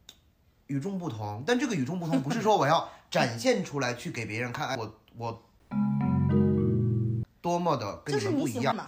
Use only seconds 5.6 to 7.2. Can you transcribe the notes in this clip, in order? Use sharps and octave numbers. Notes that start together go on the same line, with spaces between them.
C#3 G#3 B3
F#2 C#3 F#3 B3
D#3 G#3 D#4 F#4 A#4
A#2 A#3 E4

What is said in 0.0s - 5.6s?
与众不同。但这个与众不同不是说我要 展现出来去给别人看，哎，我我